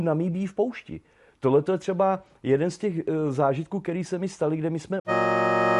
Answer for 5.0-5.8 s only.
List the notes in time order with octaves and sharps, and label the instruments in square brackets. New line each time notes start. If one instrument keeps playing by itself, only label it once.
[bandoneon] A#2 F#3 D#5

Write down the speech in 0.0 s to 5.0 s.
v Namíbí v poušti. Tohle je třeba jeden z těch eh, zážitků, který se mi staly, kde my jsme